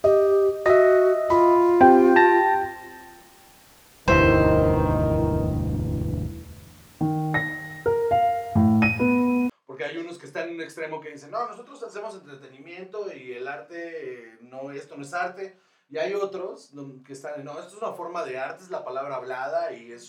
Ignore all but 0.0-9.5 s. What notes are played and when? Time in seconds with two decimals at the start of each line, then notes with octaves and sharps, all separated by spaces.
0.04 G4 D#5
0.66 F#4 D#5 E5 A#6
1.30 F4 B5
1.81 C4 G4 G5
2.16 A5 A6 A#6
4.08 E1 D2 G2 D#3 G3 E4 B4 C5
7.01 D#3
7.34 A#6
7.86 A#4
8.11 F5
8.55 A2
8.82 D#7
8.99 B3